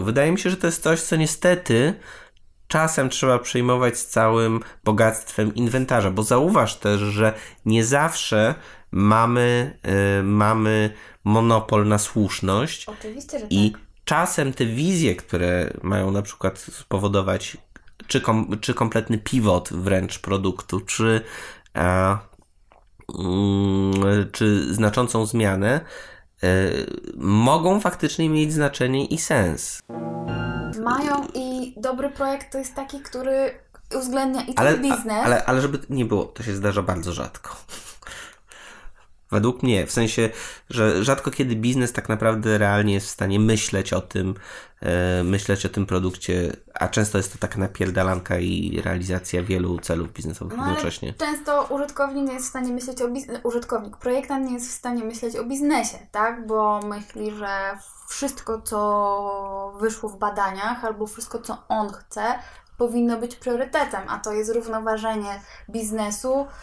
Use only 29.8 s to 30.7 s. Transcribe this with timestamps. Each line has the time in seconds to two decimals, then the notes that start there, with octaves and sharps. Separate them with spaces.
29.89 A#2 E3
30.28 A1 B2 D#3 F6